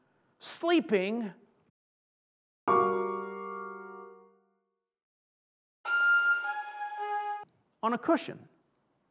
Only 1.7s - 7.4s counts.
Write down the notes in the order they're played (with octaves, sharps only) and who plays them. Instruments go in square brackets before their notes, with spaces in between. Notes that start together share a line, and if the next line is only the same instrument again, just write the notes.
[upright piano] G3 F#4 A#4 F5 C#6 D6
[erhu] F6
G#5
G#4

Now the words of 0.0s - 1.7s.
sleeping